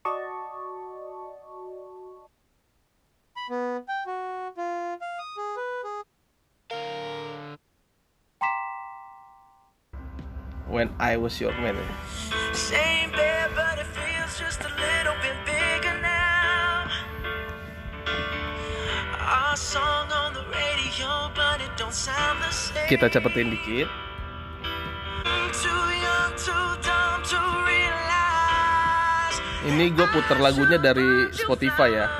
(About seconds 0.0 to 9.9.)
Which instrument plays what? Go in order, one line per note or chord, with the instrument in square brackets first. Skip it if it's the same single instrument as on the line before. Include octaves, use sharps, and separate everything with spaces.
[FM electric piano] F#4 D5 D#5 A5 C#6
[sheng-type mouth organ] B5
B3
G5
F#4
F4
F5
D#6
G#4
B4
G#4
[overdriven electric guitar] D3 F5 [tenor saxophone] A#4
[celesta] G5 A#5 C6 D6 B6 E7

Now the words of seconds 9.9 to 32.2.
When I Was Your Man. Ya. Kita cepetin dikit. Ini gue puter lagunya dari Spotify ya.